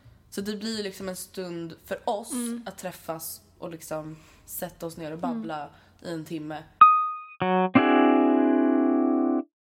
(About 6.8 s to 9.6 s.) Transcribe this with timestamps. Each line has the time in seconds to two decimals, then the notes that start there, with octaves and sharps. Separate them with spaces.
6.81 D#6
7.42 F#3
7.75 C4 D4 E4 F#4 G#4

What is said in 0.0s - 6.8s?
Så det blir liksom en stund för oss mm. att träffas och liksom sätta oss ner och babbla i en timme